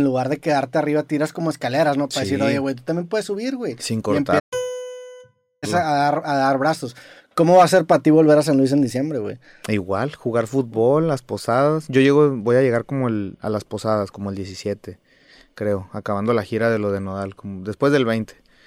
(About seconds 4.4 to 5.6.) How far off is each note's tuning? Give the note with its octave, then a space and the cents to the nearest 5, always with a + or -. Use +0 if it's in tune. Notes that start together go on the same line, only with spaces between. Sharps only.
B4 +25